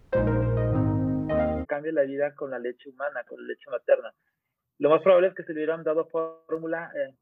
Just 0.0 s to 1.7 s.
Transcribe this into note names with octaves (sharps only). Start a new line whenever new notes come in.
A#1 A#2 G#3 D#4 C5
A#4
C5
D#5
G#2 D#3 C4 D#4
D#2 D#3 C4 D#5
F5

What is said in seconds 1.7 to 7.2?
cambia la vida con la leche humana, con la leche materna. Lo más probable es que si le hubieran dado fórmula, eh,